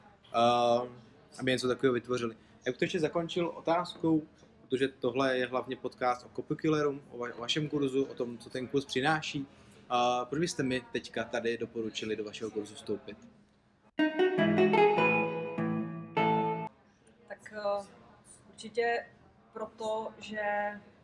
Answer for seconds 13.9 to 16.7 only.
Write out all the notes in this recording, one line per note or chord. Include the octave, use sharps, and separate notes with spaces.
D#4
F#4
G#2 E3 E4
F#4
A4
G#4
A2 E3 B4
A2 E3
A2 E3 A4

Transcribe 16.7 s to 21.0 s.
Tak uh, určitě proto, že